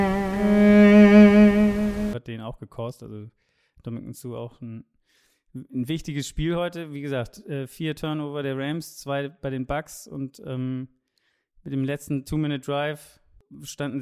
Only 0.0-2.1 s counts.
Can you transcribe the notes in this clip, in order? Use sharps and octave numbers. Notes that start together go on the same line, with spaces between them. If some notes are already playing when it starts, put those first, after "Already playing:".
Already playing: G3
G#3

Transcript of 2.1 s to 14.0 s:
hat den auch gekost. Also Dominic Nsu auch ein, ein wichtiges Spiel heute. Wie gesagt, äh, vier Turnover der Rams, zwei bei den Bucks und ähm, mit dem letzten Two-Minute-Drive standen